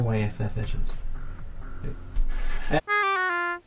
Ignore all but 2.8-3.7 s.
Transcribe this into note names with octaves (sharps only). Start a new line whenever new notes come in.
G#4
G4
F#4
F4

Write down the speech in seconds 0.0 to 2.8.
way if they're virgins. Uh,